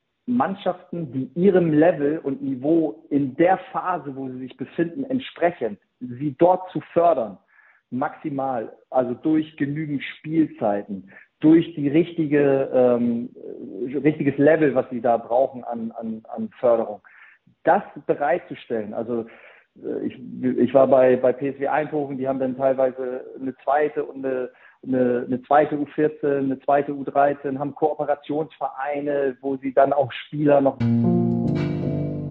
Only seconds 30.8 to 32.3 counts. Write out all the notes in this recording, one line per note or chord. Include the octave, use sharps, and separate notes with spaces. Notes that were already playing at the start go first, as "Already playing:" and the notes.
Already playing: A#2
F3
G1
G1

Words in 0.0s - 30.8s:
Mannschaften, die ihrem Level und Niveau in der Phase, wo sie sich befinden, entsprechend, sie dort zu fördern, maximal, also durch genügend Spielzeiten, durch die richtige, ähm, richtiges Level, was sie da brauchen an, an, an Förderung, das bereitzustellen. Also ich, ich war bei, bei PSW Eindhoven, die haben dann teilweise eine zweite und eine eine, eine zweite U14, eine zweite U13, haben Kooperationsvereine, wo sie dann auch Spieler noch